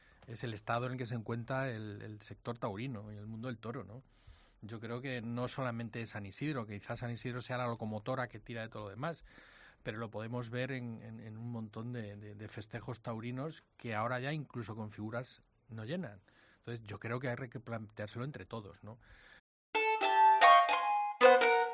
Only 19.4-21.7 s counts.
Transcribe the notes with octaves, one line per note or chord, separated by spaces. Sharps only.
A4
G4 E5 A5
D#5 F5 G5 C#6
G#5 A5 C6
B3 C5 F#5
A#4 F#5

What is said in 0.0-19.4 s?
es el estado en el que se encuentra el, el sector taurino y el mundo del toro, ¿no? Yo creo que no solamente es San Isidro, quizás San Isidro sea la locomotora que tira de todo lo demás, pero lo podemos ver en, un montón de, festejos taurinos que ahora ya incluso con figuras no llenan. Entonces yo creo que hay que planteárselo entre todos, ¿no?